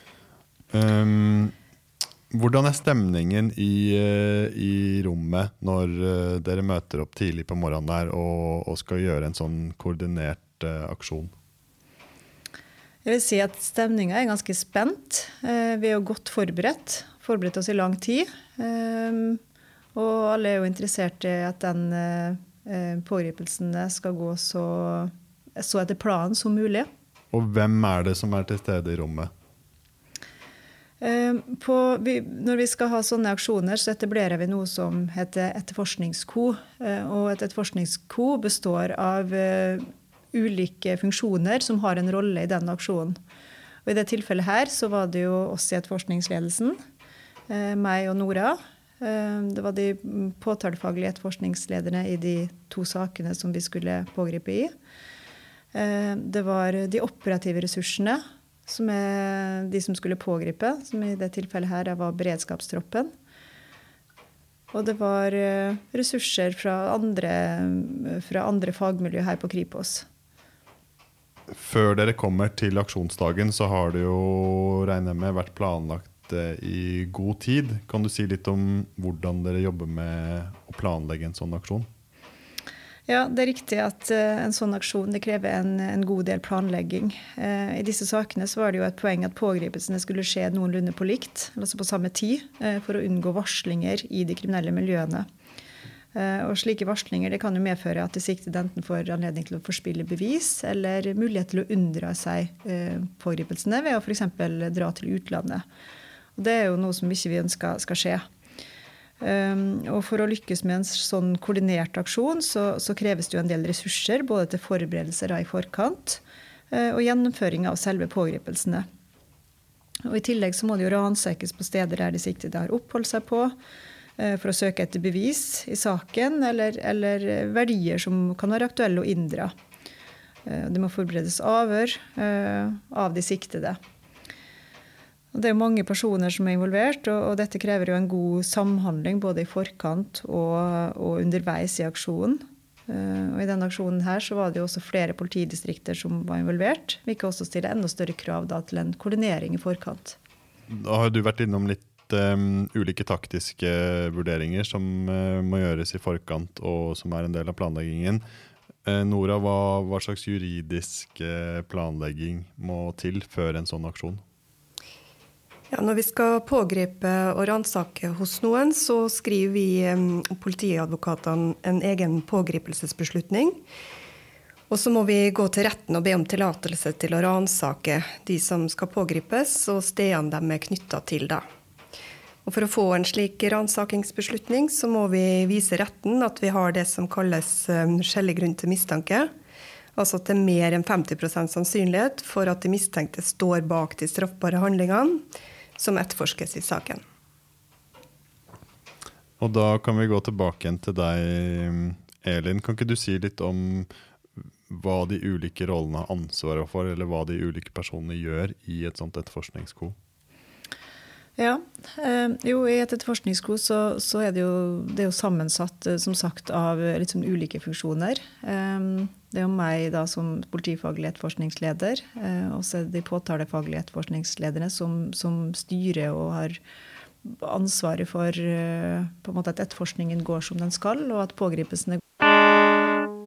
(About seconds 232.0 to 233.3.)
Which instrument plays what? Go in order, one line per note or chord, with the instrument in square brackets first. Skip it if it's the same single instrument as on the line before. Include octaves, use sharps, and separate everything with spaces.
[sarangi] G#3 [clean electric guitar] D4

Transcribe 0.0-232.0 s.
Um, hvordan er stemningen i, eh, i, rommet når dere møter opp tidlig på morgenen der og, og skal gjøre en sånn koordinert aksjon? Jeg vil si at stemninga er ganske spent. Eh, vi er jo godt forberedt. Forberedt oss i lang tid. Eh, og alle er jo interessert i at den eh, pågripelsen skal gå så, så etter planen som mulig. Og hvem er det som er til stede i rommet? På, vi, når vi skal ha sånne aksjoner, så etablerer vi noe som heter etterforskningsko. Og et etterforskningsko består av ulike funksjoner som har en rolle i den aksjonen. Og I det tilfellet her så var det jo oss i etterforskningsledelsen, eh, meg og Nora. Eh, det var de påtalefaglige etterforskningslederne i de to sakene som vi skulle pågripe i. Eh, det var de operative ressursene, som er de som skulle pågripe, som i det tilfellet her var beredskapstroppen. Og det var ressurser fra andre, fra andre fagmiljø her på Kripos. Før dere kommer til aksjonsdagen, så har det jo regner med vært planlagt eh, i god tid. Kan du si litt om hvordan dere jobber med å planlegge en sånn aksjon? Ja, det er riktig at uh, en sånn aksjon krever en, en god del planlegging. Eh, I disse sakene var det jo et poeng at pågripelsene skulle skje noenlunde på likt, altså på samme tid, eh, for å unngå varslinger i de kriminelle miljøene. Eh, og slike varslinger kan jo medføre at de siktede enten får anledning til å forspille bevis, eller mulighet til å unndra seg eh, pågripelsene ved å f.eks. dra til utlandet. Og det er jo noe som ikke vi ønsker skal skje. Um, og For å lykkes med en sånn koordinert aksjon, så, så kreves det jo en del ressurser. Både til forberedelser i forkant og gjennomføring av selve pågripelsene. Og I tillegg så må det jo ransekes på steder der de siktede har oppholdt seg på. Eh, for å søke etter bevis i saken, eller, eller verdier som kan være aktuelle å inndra. Eh, det må forberedes avhør eh, av de siktede. Det er mange personer som er involvert, og, dette krever jo en god samhandling både i forkant og, og underveis i aksjonen. Og I denne aksjonen her så var det jo også flere politidistrikter som var involvert. Vi kan også stille enda større krav da, til en koordinering i forkant. Da har du vært innom litt um, ulike taktiske vurderinger som uh, må gjøres i forkant, og som er en del av planleggingen. Uh, Nora, hva, hva, slags juridisk planlegging må til før en sånn aksjon? Ja, når vi skal pågripe og ransake hos noen, så skriver vi um, politiadvokatene en egen pågripelsesbeslutning. Og så må vi gå til retten og be om tillatelse til å ransake de som skal pågripes, og stedene de er knytta til. da. Og For å få en slik ransakingsbeslutning så må vi vise retten at vi har det som kalles um, skjellig grunn til mistanke. Altså at det er mer enn 50% sannsynlighet for at de mistenkte står bak de straffbare handlingene som etterforskes i saken. Og da kan vi gå tilbake igjen til deg, Elin. Kan ikke du si litt om hva de ulike rollene har ansvaret for, eller hva de ulike personene gjør i et sånt etterforskningsko? Ja, eh, jo i et etterforskningsko så, så, er det jo, det er jo sammensatt eh, som sagt av litt sånn ulike funksjoner. Eh, det er jo meg da som politifaglig etterforskningsleder, eh, og så er det de påtalefaglige etterforskningslederne som, som styrer og har ansvaret for eh, på en måte at etterforskningen går som den skal, og at pågripelsene